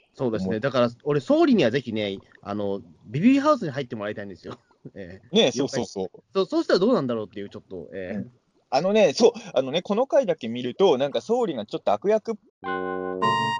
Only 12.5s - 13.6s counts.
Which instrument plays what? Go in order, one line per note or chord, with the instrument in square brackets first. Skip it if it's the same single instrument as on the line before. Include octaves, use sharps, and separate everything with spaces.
[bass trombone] F#2 [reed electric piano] G5 C6 F#6
[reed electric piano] A#2 C#3 A3 [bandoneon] A#5 [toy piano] C6